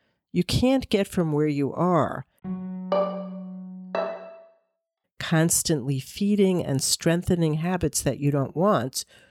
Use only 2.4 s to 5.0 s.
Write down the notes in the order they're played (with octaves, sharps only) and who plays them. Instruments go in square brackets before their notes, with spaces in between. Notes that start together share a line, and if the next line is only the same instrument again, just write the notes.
[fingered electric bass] F#3
[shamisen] D5
E5